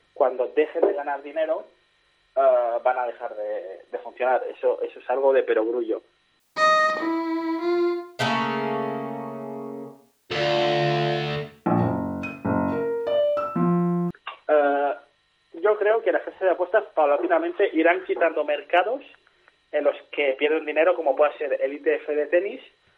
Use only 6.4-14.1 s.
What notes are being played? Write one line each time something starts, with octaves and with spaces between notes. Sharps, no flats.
D#5
E4
F4
C#3 A3 A#3 C#4
D2 F4 A4 D5
A#1
F#1
D#7
F#1
A#4
D5
E6
F3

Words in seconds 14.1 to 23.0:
Eh, yo creo que las casas de apuestas paulatinamente irán quitando mercados en los que pierden dinero, como puede ser el ITF de tenis